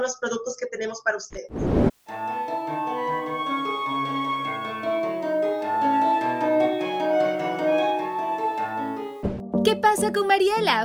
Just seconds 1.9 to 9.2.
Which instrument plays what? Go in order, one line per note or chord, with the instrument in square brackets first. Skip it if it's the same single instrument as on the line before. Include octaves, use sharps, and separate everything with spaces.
[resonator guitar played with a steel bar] A2 [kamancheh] A5
[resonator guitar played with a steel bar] B3
E4
[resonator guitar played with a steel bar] D#3 [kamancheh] A5
[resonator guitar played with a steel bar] B3
[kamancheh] B5
[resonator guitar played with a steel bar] D#3
[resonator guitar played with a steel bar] D#3 [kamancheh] C#6
[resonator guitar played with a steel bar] C#4
G#4
C#3
C#4
C#3
A2
A3
E4
F#3
D#4
G#4
[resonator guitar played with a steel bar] A2 [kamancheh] A5
[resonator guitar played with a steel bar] C#4
E4
B2
D#4
F#4
[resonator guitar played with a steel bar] F#3 [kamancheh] G#5
[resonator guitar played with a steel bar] D#4
[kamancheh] F#5
[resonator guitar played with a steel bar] F#3
[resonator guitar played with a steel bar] E3 [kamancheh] F#5
[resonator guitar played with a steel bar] D#4
[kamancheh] G#5
[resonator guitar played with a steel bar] F#4
[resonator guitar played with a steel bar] F#3 [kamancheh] A5
[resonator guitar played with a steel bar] E4
A4
A2
C#4
G#4